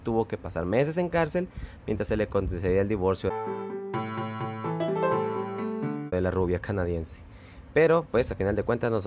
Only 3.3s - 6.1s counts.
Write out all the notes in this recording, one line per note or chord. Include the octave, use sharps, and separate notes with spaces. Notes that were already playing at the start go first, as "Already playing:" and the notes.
Already playing: A2 A4
G3
G3
A2
A2
A2
E3 A4
E4
G3
A4
C5
A2 A4
G3
A3
D3